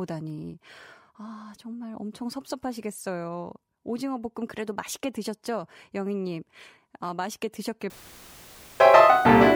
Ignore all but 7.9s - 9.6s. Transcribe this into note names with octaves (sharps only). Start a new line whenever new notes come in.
C5 C#5 E5 G5 G#5
F4 D#5 E5 A5 C6 D#6
F#5
C2 A#2 F4 G4 A4 A5
D4 E4 F#4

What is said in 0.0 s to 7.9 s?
오다니 아 정말 엄청 섭섭하시겠어요. 오징어 볶음 그래도 맛있게 드셨죠, 영희님. 아, 맛있게 드셨길